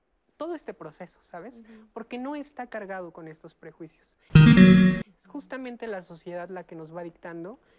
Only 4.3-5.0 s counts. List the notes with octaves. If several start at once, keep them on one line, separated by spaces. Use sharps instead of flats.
D#3
A#3
F#3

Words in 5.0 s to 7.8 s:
Es justamente la sociedad la que nos va dictando